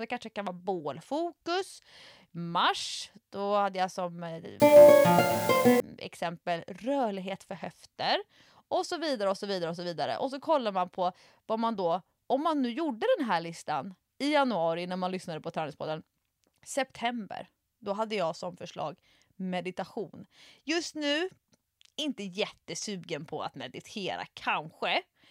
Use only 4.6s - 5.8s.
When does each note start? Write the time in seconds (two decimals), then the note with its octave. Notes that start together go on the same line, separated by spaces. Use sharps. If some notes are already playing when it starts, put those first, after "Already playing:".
4.62 D4
4.76 F2
4.88 C#5
5.05 F3
5.18 F5
5.31 A2
5.49 C5
5.65 B3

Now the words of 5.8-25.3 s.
exempel rörlighet för höfter. Och så vidare och så vidare och så vidare. Och så kollar man på vad man då, om man nu gjorde den här listan i januari när man lyssnade på Träningspodden. September, då hade jag som förslag meditation. Just nu, inte jättesugen på att meditera, kanske.